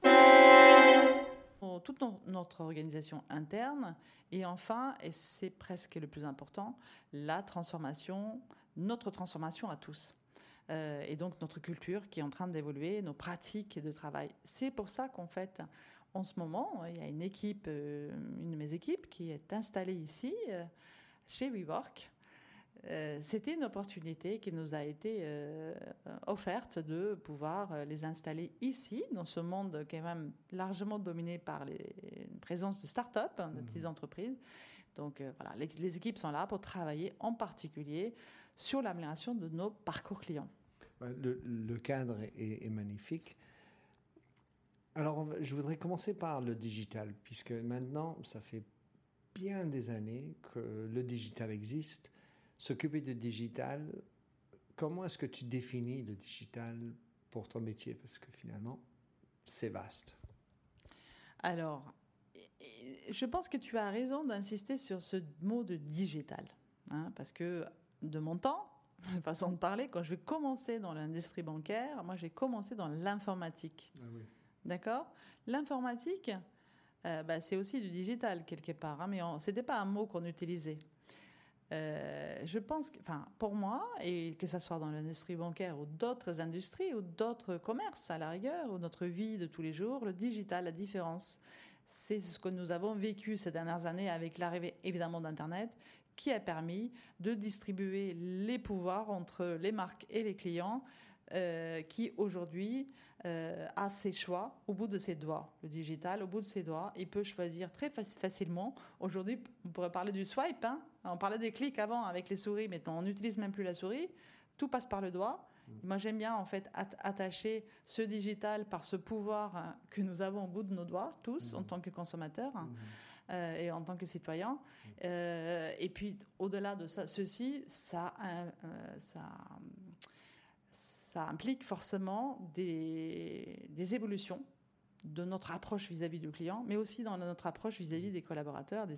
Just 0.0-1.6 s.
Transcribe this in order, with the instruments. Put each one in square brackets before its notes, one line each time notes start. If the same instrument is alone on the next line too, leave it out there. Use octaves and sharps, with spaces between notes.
[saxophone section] C4 C#4 E4 F#4 C5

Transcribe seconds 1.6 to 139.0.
toute notre organisation interne. Et enfin, et c'est presque le plus important, la transformation, notre transformation à tous. Euh, et donc notre culture qui est en train d'évoluer, nos pratiques de travail. C'est pour ça qu'en fait, en ce moment, il y a une équipe, euh, une de mes équipes qui est installée ici, chez WeWork, euh, c'était une opportunité qui nous a été euh, offerte de pouvoir euh, les installer ici, dans ce monde qui est même largement dominé par les présences de start-up, hein, de petites mhm. entreprises. Donc voilà, les, équipes sont là pour travailler en particulier sur l'amélioration de nos parcours clients. Le, cadre est, magnifique. Alors, je voudrais commencer par le digital, puisque maintenant, ça fait bien des années que le digital existe s'occuper de digital, comment est-ce que tu définis le digital pour ton métier? Parce que finalement, c'est vaste. Alors, je pense que tu as raison d'insister sur ce mot de digital. Hein, parce que de mon temps, façon de parler, quand je vais commencer dans l'industrie bancaire, moi j'ai commencé dans l'informatique. Ah oui. D'accord? L'informatique, euh, bah, c'est aussi du digital quelque part, hein, mais ce n'était pas un mot qu'on utilisait. Euh, je pense que, enfin, pour moi, et que ce soit dans l'industrie bancaire ou d'autres industries ou d'autres commerces à la rigueur, ou notre vie de tous les jours, le digital, la différence, c'est ce que nous avons vécu ces dernières années avec l'arrivée évidemment d'Internet, qui a permis de distribuer les pouvoirs entre les marques et les clients euh, qui aujourd'hui euh, a ses choix au bout de ses doigts. Le digital, au bout de ses doigts, il peut choisir très facilement. Aujourd'hui, on pourrait parler du swipe. Hein. on parlait des clics avant avec les souris, maintenant on n'utilise même plus la souris. Tout passe par le doigt. Mmh. Moi, j'aime bien en fait attacher ce digital par ce pouvoir hein, que nous avons au bout de nos doigts, tous, en mmh. tant que consommateurs. Hein, mmh. euh, et en tant que citoyens. et puis, au-delà de ça, ceci, ça, ça ça implique forcément des, évolutions de notre approche vis-à-vis du client, mais aussi dans notre approche vis-à-vis des collaborateurs, des